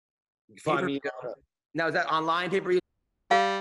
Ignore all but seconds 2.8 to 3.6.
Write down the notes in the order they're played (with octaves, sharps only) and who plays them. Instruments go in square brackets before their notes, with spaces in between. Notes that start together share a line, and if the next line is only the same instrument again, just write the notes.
[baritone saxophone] G3 [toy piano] F5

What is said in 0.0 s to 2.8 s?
you can find me Pay-per-view. Now is that online pay per view?